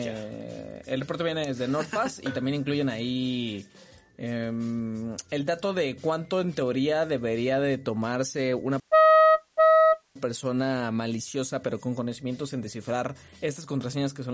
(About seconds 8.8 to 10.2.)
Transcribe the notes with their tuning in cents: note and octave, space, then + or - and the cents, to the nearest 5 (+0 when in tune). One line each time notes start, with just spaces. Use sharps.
D#5 +30
D#5 +45